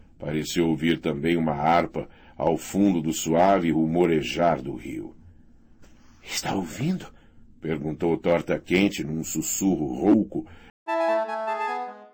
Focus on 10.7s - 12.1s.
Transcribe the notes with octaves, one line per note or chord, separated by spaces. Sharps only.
E4 A5
G#5
A3 A5
A3 G#5
G#4 A5
A5
B3 G#5
G#3